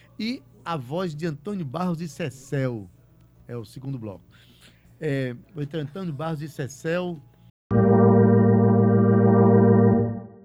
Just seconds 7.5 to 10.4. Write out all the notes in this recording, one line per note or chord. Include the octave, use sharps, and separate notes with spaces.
A2 G3 A#3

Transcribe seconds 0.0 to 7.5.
e a voz de Antônio Barros e Cecel. É o segundo bloco. É, vai entrar Antônio Barros e Cecel